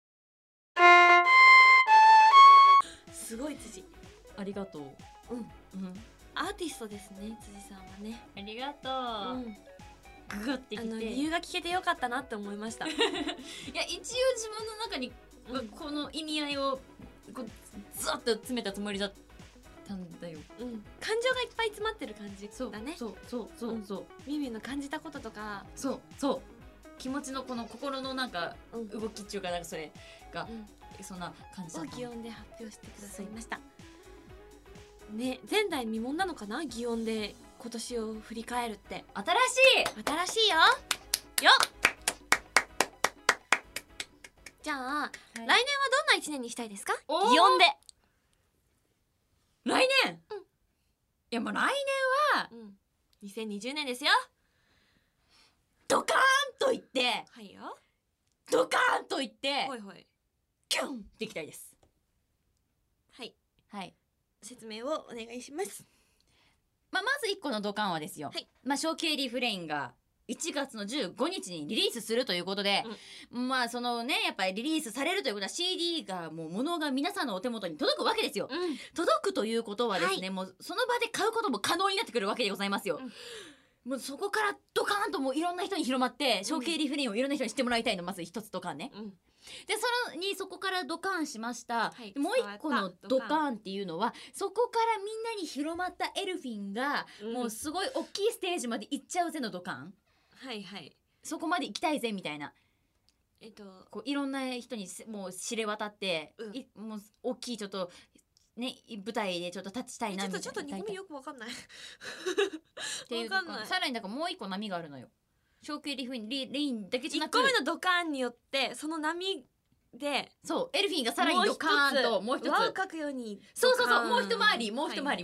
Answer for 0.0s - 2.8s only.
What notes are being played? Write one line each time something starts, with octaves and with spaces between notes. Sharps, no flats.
F4
C6
A5
C#6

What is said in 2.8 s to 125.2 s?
すごい辻。ありがとう。うん。うんアーティストですね辻さんはね。ありがとう。んう、ググってきあのて理由が聞けてよかったなって思いました。いや一応自分の中にうん。この意味合いをこうずっと詰めたつもりだったんだよ。うん、感情がいっぱい詰まってる感じそうだね。そうそうそうそうミミの感じたこととか、そうそう。気持ちのこの心のなんかうん、動きっていうかなんかそれがうん、そんな感じだったを擬音で発表してくださいました。ね、前代未聞なのかな？擬音で今年を振り返るって。新しい！新しいよ。よっ！じゃあ、来年はどんな一年にしたいですか？擬音で、来年、うん。いやもう来年はうん、2020年ですよ。ドカーンと言ってはいよ。ドカーンと言ってほいほい。キュンっていきたいです。はい。はい説明をお願いします。まあ、まず1個のドカンはですよ、はい。まあ、ショーケイリー・フレインが 1月の15日にリリースするということで、まあそのねやっぱりリリースされるということは CD がもう物が皆さんのお手元に届くわけですよ。うん。届くということはですね、はい。もうその場で買うことも可能になってくるわけでございますよ。うん。もうそこからドカーンともういろんな人に広まって、ショーケイリー・フレインをいろんな人に知ってもらいたいのまず一つドカンね。うんでそのにそこからドカーンしました、はいもう一個のドカーンっていうのはそこからみんなに広まったエルフィンが、うん。もうすごい大きいステージまで行っちゃうぜのドカーン。はいはい。そこまで行きたいぜみたいな。えっと。こういろんな人にせもう知れ渡って、うん。いもう大きいちょっとね舞台でちょっと立ちたいなみたいな。ちょっとちょっと日本語よくわかんない。っていうわかんない。さらにだからもう一個波があるのよ 長距離リフリレインだけじゃな1く個目のドカーンによってその波 でそうエルフィンがさらにドカーンともう一つ。輪をかくようにそうそうそうもう一回りもう一回り、はい。